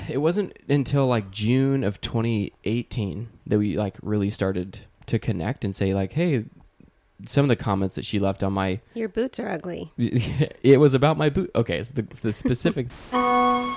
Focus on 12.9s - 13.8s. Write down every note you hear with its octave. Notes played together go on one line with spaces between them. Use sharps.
B3 C#6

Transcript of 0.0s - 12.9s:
it wasn't until like June of 2018 that we like really started to connect and say like, hey, some of the comments that she left on my Your boots are ugly. it was about my boot. Okay, so the, the specific